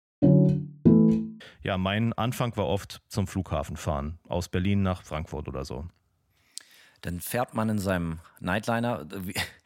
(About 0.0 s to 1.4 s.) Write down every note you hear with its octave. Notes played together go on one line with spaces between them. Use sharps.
D3 F#3 C#4 E4
E3 A3 E4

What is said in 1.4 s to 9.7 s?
ja, mein Anfang war oft zum Flughafen fahren, aus Berlin nach Frankfurt oder so. Dann fährt man in seinem Nightliner.